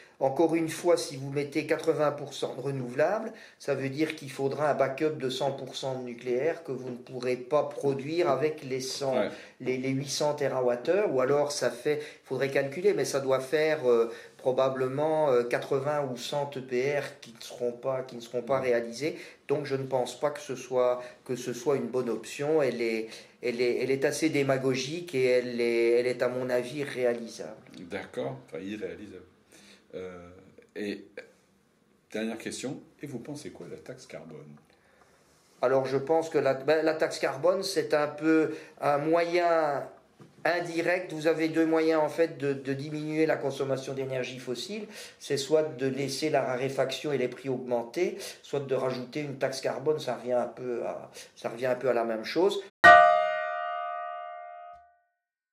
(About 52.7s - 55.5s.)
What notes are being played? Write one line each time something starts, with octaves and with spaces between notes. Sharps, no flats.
D#5 F5 D6 F#6 A#6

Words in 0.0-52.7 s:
encore une fois, si vous mettez 80% de renouvelables, ça veut dire qu'il faudra un backup de 100% de nucléaire que vous ne pourrez pas produire avec les, 100, les, 800 TWh, ou alors ça fait, il faudrait calculer, mais ça doit faire euh, probablement 80 euh, ou 100 EPR qui ne seront pas, qui ne seront pas réalisés. Donc je ne pense pas que ce soit, que ce soit une bonne option. Elle est, elle est, elle est assez démagogique et elle est, elle est à mon avis réalisable. D'accord, enfin irréalisable. Euh, et dernière question, et vous pensez quoi de la taxe carbone? Alors je pense que ben, la taxe carbone, c'est un peu un moyen indirect, vous avez deux moyens en fait de, diminuer la consommation d'énergie fossile, c'est soit de laisser la raréfaction et les prix augmenter, soit de rajouter une taxe carbone, ça revient un peu à, ça revient un peu à la même chose.